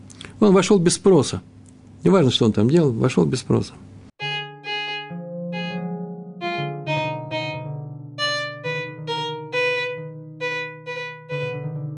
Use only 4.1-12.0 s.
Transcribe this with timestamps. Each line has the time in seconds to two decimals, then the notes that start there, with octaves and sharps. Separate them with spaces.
4.20 D3 G#4
4.65 G#4
5.10 F3
5.53 A#3 G#4
5.61 G#3
5.69 F#3
5.77 G#3
6.42 G#3 F4
6.57 D3
6.86 D3 D#4
6.95 B2
7.02 D3
7.30 B2 D#4
7.43 D3
7.53 B2
7.65 D3
8.19 D5
8.64 D#3 B4
8.75 D3
8.86 D3
8.97 D#3
9.08 A#4
9.53 B4
9.97 D#3
10.41 B4
10.87 B4
11.30 D3 B4
11.42 B2
11.53 D3
11.63 D#3
11.75 D3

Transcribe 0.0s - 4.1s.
Он вошел без спроса. Неважно, что он там делал, вошел без спроса.